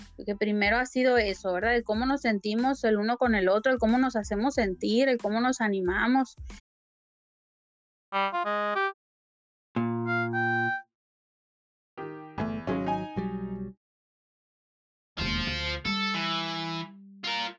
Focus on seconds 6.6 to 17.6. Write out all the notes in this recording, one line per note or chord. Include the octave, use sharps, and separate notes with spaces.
G3
F4
G#3
G4
A#2
F5
G5
D#3 G4
G1 E2 D3 A3
G#1 C#3 F#3 G#3 C#4
D#4 G#5
B1 F#3 G3
E1 D#2 F4 C5
D2
G3 A4
E3
F4 A#4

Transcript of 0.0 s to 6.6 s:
Porque primero ha sido eso, ¿verdad? El cómo nos sentimos el uno con el otro, el cómo nos hacemos sentir, el cómo nos animamos